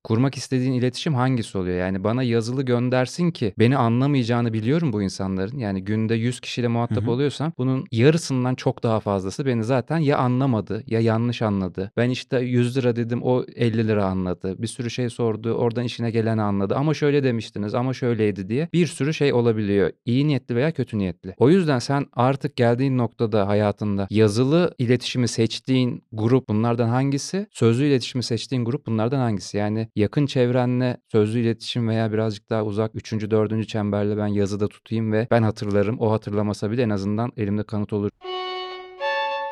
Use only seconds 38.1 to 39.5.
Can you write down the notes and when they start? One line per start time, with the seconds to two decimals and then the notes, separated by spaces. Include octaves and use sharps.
38.23 F#4 F#5
38.99 C#5 A5